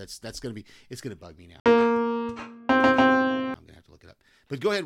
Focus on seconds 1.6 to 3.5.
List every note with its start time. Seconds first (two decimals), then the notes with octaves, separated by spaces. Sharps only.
1.66 A#3
2.69 C4
2.84 C4
2.98 C4